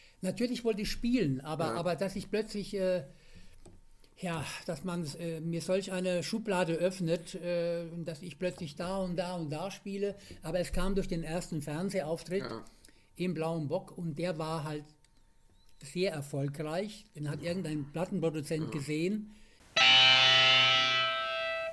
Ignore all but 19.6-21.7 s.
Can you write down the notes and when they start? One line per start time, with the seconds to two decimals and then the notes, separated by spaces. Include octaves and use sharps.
19.77 E5 G5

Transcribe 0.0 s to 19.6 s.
natürlich wollte ich spielen. Aber, ja. aber dass ich plötzlich... Äh, ja, dass man äh, mir solch eine Schublade öffnet, äh, dass ich plötzlich da und da und da spiele. Aber es kam durch den ersten Fernsehauftritt ja. im Blauen Bock und der war halt sehr erfolgreich. Den hat irgendein Plattenproduzent ja. gesehen